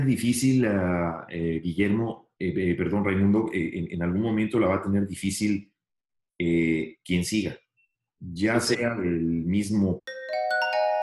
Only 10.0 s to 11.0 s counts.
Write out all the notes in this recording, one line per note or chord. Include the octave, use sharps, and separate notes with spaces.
C5 A#6
D#5 F#5
C5 F#6
A#5
D#5 F#5 G#5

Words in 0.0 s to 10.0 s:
difícil, eh, Guillermo, eh, eh, perdón, Raimundo, en, algún momento la va a tener difícil quien siga, ya sea del mismo